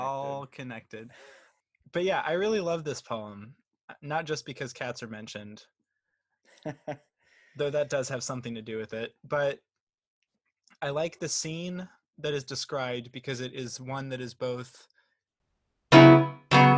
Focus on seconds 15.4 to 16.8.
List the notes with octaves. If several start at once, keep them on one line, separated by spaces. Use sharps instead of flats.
C#3 F#3 B3 E4
C#3 F#3 B3